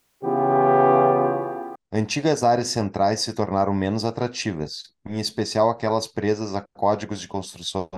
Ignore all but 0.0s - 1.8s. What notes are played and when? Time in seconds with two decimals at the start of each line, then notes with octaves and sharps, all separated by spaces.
0.22 C#3 E3 B3 F4 G4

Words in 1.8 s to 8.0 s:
antigas áreas centrais se tornaram menos atrativas, em especial aquelas presas a códigos de construção,